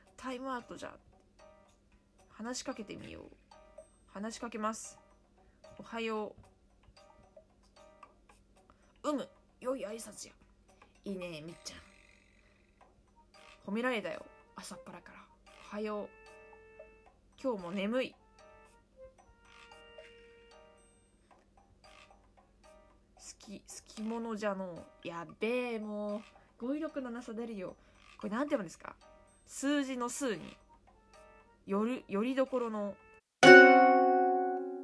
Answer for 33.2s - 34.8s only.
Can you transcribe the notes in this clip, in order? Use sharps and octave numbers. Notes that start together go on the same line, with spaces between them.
C4 C#4 F#4 F#5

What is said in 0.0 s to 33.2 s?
タイムアウトじゃ話しかけてみよう。話しかけます。おはよう。うむ。良い挨拶や。いいねみっちゃん。褒められたよ。朝っぱらから。はよう。今日も眠い。好き好き者じゃのやべえもう。語彙力のなさ出るよ。これなんて読むんですか？数字の数に。よるよりどころの